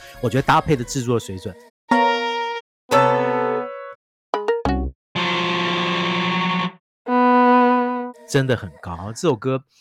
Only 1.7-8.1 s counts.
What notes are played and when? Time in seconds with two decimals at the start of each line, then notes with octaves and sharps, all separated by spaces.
1.91 B3 A#4 C#5 F5 A#5
2.91 C3 B3 A4 B4 C#5 A#5 E6
4.34 G#3 B5
4.48 A#4
4.65 C2 C#4 F#4
5.16 F3 F#3
7.08 B3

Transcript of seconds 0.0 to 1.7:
我觉得搭配的制作水准